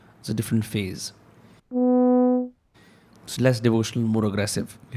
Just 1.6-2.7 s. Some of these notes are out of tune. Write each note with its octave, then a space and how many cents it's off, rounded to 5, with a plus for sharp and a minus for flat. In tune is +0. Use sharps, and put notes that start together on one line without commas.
B3 +20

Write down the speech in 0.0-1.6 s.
it's a different phase